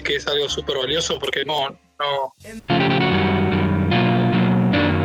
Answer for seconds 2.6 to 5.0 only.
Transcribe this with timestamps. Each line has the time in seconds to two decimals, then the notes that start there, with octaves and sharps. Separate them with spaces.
2.70 C#3 F3 A3 F4
2.80 G4
2.90 G4
3.00 F#4
3.11 F#2 D#3 G3
3.51 F#2 D#3 G3
3.91 B2 F#3 A#3 F4
4.33 B2 F#3 A#3
4.72 F#2 D#3 F#3 A#3 D4